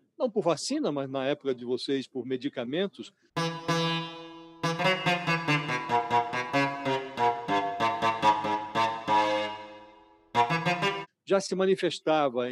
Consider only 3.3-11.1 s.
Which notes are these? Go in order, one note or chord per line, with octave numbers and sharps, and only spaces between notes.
E3
E3
E3
F3
F#3
F3
E3
D3
B2
A#2
A#2
B2
C#3
C3
A#2
G2
A2
A2
G#2
G#2
A2
G#2
A#2
E3
F3
G3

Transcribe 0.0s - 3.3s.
não por vacina, mas na época de vocês por medicamentos,